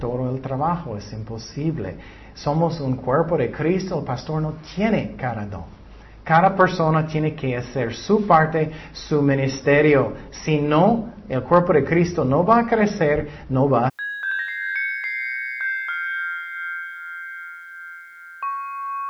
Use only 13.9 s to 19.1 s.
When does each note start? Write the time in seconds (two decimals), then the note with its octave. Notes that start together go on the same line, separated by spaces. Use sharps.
13.99 G#6
14.23 G6
14.31 G#6
14.39 A#6
14.48 C7
14.76 C#7
15.04 C7
15.61 G6
15.88 F6
18.43 C#6